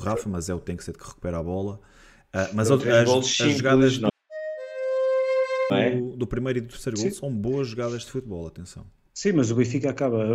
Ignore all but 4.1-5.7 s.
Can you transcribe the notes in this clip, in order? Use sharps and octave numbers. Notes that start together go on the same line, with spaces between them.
D#5
C5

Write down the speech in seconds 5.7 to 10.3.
do, é? do primeiro e do terceiro gol são boas jogadas de futebol, atenção. Sim, mas o Benfica acaba